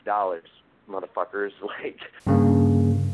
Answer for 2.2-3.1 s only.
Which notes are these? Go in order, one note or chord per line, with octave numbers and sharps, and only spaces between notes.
G2 C#3 A#3